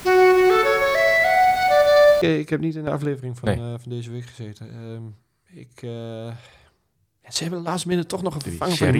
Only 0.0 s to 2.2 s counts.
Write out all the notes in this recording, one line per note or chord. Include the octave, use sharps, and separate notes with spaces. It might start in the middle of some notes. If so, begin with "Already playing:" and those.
F#4
F#4
A4
C#5
C#5
E5
F#5
F#5
D5
D5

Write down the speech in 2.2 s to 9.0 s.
ik heb niet in de aflevering van, Nee. van deze week gezeten. Ehm, ik, ja, ze hebben de laatste toch nog een vervanger van?